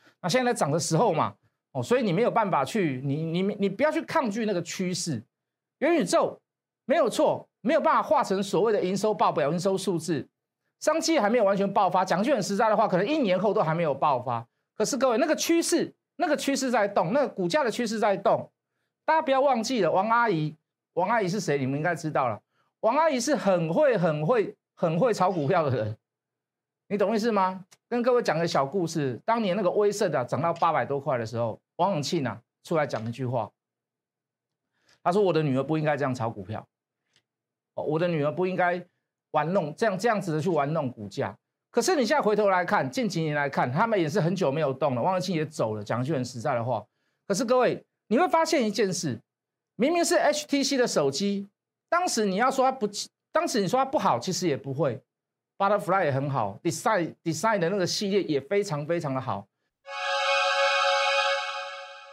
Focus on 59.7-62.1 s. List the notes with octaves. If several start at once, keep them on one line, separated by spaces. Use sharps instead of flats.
C#5 F#5 G#5 D#6 E6 G6